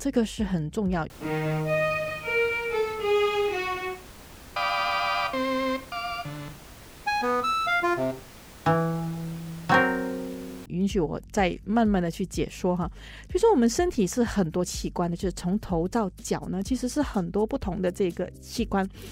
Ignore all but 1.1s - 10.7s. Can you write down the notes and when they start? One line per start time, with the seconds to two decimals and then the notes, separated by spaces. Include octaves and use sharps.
1.23 D#3
1.68 D#5
2.25 A#4
2.71 A4
3.01 G#4
3.54 F#4
4.56 D5 F5 G5 B5 D6 D#6
5.33 C4 C5
5.92 F5 D6
6.25 D3
7.07 G#5
7.22 B3
7.43 E6
7.67 F5
7.83 F4
7.97 C3
8.66 E3
9.69 F#3 C4 A#4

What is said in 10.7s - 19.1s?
允许我再慢慢的去解说哈。比如说，我们身体是很多器官的，就是从头到脚呢，其实是很多不同的这个器官。